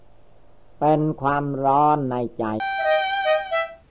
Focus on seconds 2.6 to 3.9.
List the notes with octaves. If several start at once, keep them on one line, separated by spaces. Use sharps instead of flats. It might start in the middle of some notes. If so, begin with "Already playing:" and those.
Already playing: G5
E5
D#5
D#5
E5